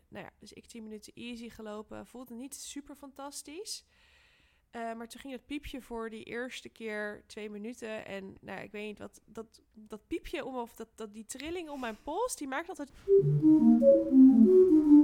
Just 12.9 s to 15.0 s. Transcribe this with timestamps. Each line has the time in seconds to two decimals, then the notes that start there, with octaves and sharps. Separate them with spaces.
13.08 G4
13.20 D3
13.41 D#4
13.60 A#3
13.81 C#5
13.93 E4
14.10 C4
14.31 A3
14.44 F#4
14.69 D#4
14.85 D4